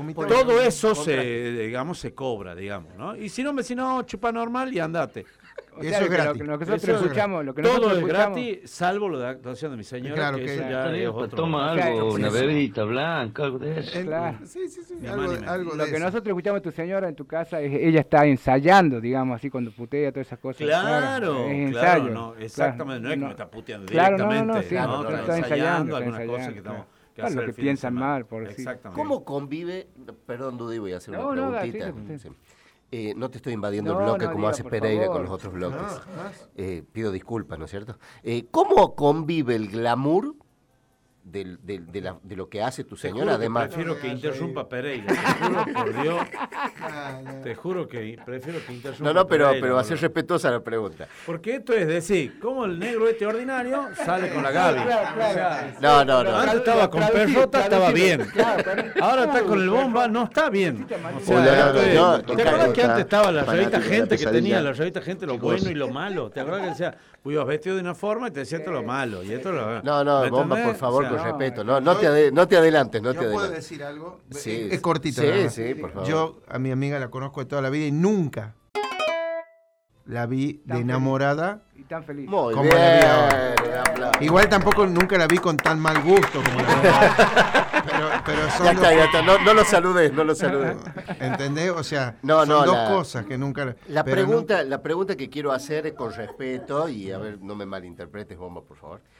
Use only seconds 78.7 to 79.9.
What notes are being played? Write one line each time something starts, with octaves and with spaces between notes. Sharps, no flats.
G#4
C5
F#4
D#5
E4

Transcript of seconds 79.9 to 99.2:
la vi de enamorada. Y tan feliz. Muy Como bien. la vi ahora. Igual tampoco nunca la vi con tan mal gusto como la pero, pero son Ya está, ya está. No, no lo saludes, no lo saludes. ¿Entendés? O sea, No, son no, dos la- cosas que nunca. La pregunta, la pregunta que quiero hacer es con respeto, y a ver, no me malinterpretes, Bomba, por favor,